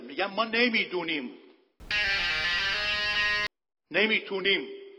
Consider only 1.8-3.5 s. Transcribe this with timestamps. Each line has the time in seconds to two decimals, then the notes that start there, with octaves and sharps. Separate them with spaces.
1.91 G#3
2.04 G3
2.17 F3
2.30 D#3
2.44 F3
2.58 G3
2.73 G#3
3.15 G#3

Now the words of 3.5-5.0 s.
نمی‌تونیم.